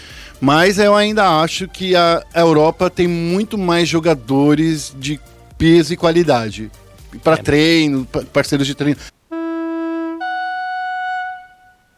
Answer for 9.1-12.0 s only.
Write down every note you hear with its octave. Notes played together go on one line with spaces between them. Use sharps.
E4
F#5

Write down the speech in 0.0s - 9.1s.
Mas eu ainda acho que a Europa tem muito mais jogadores de peso e qualidade. Para treino, pa- parceiros de treino.